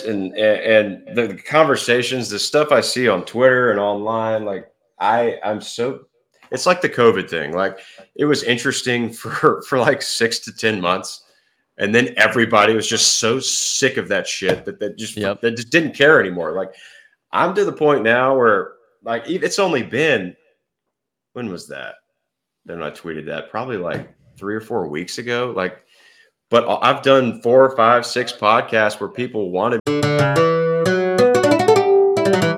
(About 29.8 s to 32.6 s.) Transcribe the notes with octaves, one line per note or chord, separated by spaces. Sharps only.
D3
D3
C#3
E3
F#3
B3
F#4
D4
E4
F#4
A4
G4
E4
G3
F#3
E3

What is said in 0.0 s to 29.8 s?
and and, and the conversations, the stuff I see on Twitter and online, like I I'm so it's like the COVID thing. Like it was interesting for for like six to ten months, and then everybody was just so sick of that shit that that just Yep. that just didn't care anymore. Like I'm to the point now where like it's only been when was that? Then I tweeted that probably like three or four weeks ago. Like, but I've done four, five, six podcasts where people wanted